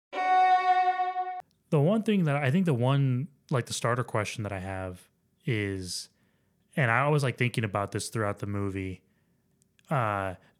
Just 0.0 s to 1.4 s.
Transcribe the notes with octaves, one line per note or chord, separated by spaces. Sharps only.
F#4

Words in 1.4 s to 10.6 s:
the one thing that I think the one like the starter question that I have is and I always like thinking about this throughout the movie. Uh